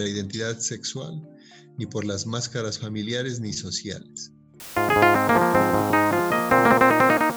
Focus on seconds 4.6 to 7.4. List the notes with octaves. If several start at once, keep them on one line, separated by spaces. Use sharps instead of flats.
G#2 F4
G#4
G#2
F4
G#3 C4
A#3
F3
A#3
G#2 C4
G#2
G#3 D#4
F3 F4
A#3 D#5
A#2 C4
A#3
A#2 C4
C4
A#3 D#4
C4
A#3 D#4
D#4